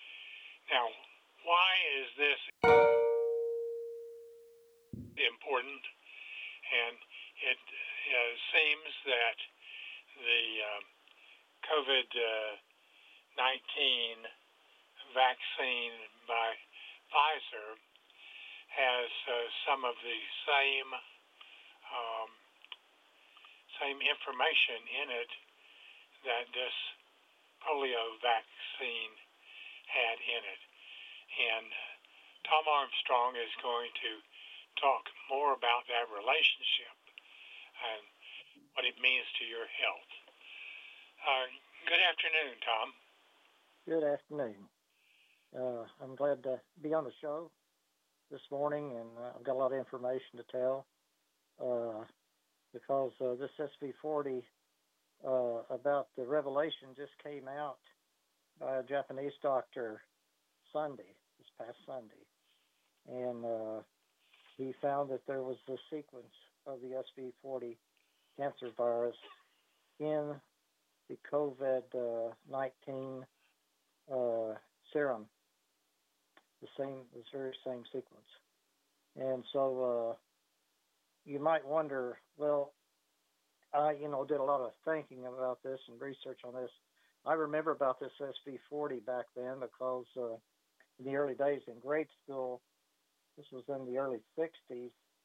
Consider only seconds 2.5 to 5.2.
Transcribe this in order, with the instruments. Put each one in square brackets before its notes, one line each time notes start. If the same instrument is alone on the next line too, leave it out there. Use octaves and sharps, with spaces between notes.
[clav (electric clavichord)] A#4 [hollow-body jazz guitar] D5 F#5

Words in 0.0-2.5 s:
Now, why is this